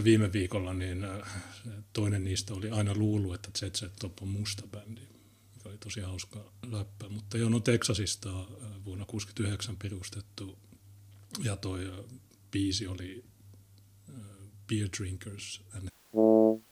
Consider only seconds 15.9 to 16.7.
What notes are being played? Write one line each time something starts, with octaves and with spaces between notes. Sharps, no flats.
A2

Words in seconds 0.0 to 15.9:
viime viikolla, niin äh, toinen niistä oli aina luullut, että ZZ Top on musta bändi, mikä oli tosi hauska läppä. Mutta joo, no Texasista äh, vuonna 1969 perustettu, ja toi äh, biisi oli Beer Drinkers and